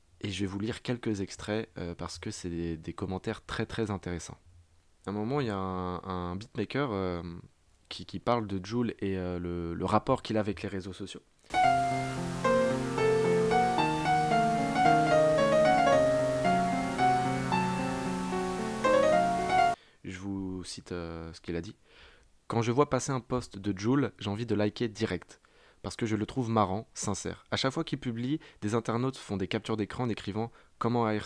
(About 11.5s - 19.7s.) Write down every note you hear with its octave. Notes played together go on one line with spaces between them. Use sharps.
F#5
C3 F5
C3
F3
A#3 C5
C3
C3 A4
F3 A4
A#3 F#5
D#3 A5
D#3 F#5
A3 F5
C#4
F#5
D#3 F5
F5
D#3 D#5
A3 C#5
D#5
C#4 F#5
F5
C#5
C3 D#5
C3
F#3 F5
C4
C3 F#5
C3
F#3 A5
C4
F#3
F#4
A3
D#4 C5
C#5
D#5
F#3 F5
F#4
F#5
F5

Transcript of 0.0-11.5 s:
et je vais vous lire quelques extraits euh, parce que c'est des, commentaires très très intéressants. À un moment, il y a un, beatmaker qui, parle de Joule et le rapport qu'il a avec les réseaux sociaux.